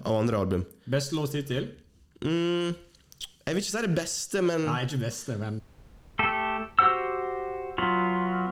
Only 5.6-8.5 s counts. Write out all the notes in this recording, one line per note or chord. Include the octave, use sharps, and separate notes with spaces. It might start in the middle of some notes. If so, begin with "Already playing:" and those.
A3 G4 A4
F#4 G4 C5 F#5 E6
F#3 B3 F4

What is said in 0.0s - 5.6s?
av andre album. Beste låt hittil? Mm, Jeg vil ikke si det beste, men Nei, ikke beste, men